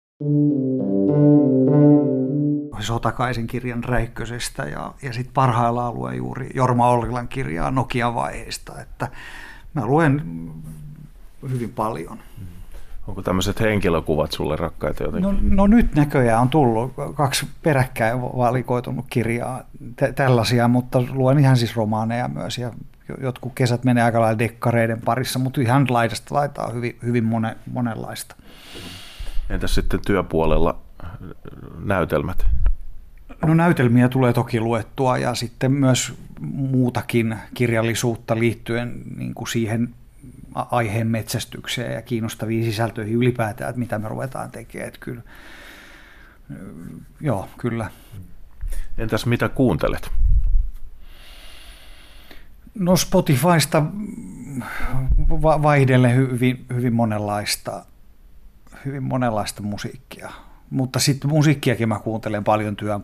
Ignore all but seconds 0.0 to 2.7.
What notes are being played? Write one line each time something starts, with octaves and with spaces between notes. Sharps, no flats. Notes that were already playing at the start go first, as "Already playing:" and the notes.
D3
C3
G2
D3
C3
D3
C3
D3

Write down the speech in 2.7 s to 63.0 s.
Sotakaisen kirjan Räikkösestä ja, ja sitten parhaillaan luen juuri Jorma Ollilan kirjaa Nokian vaiheista. Että mä luen hyvin paljon. Mm. Onko tämmöiset henkilökuvat sulle rakkaita jotenkin? No, no nyt näköjään on tullut kaksi peräkkäin valikoitunut kirjaa t- tällaisia, mutta luen ihan siis romaaneja myös ja jotkut kesät menee aika lailla dekkareiden parissa, mutta ihan laidasta laitaa hyvin, hyvin mone, monenlaista. Entäs sitten työpuolella näytelmät? No näytelmiä tulee toki luettua ja sitten myös muutakin kirjallisuutta liittyen niin kuin siihen aiheen metsästykseen ja kiinnostaviin sisältöihin ylipäätään, että mitä me ruvetaan tekemään. Että kyllä, joo, kyllä. Entäs mitä kuuntelet? No Spotifysta vaihdelle hyvin, hyvin monenlaista, hyvin monenlaista musiikkia mutta sitten musiikkiakin mä kuuntelen paljon työn